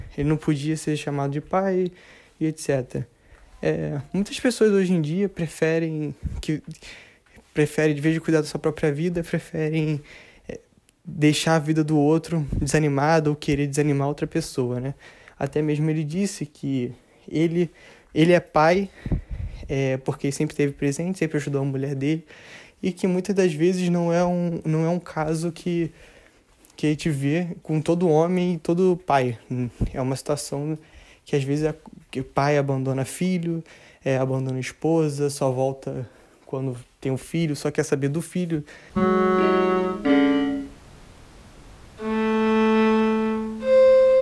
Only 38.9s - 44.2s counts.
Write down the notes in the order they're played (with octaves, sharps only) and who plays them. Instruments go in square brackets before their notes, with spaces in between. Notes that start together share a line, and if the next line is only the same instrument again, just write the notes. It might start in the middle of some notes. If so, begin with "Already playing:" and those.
[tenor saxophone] F#3 [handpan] G#3
[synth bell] E4 G4 D#5
[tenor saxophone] D3 [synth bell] C#4 G#4
[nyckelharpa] A3
C5